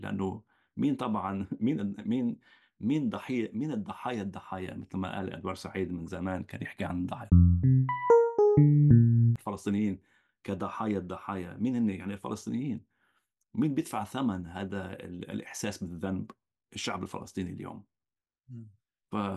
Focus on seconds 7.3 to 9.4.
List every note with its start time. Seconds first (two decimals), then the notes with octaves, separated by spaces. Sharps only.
7.32 F2
7.63 C3
7.89 B5
8.10 A#4
8.38 G#4
8.57 D3
8.91 A#2